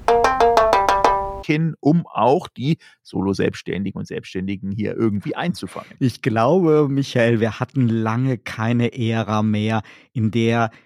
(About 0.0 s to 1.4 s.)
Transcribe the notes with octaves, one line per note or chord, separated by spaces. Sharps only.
A#3
C4
A#3
A3
G3
G3
G3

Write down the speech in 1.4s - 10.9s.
hin, um auch die Solo-Selbstständigen und Selbstständigen hier irgendwie einzufangen. Ich glaube, Michael, wir hatten lange keine Ära mehr, in der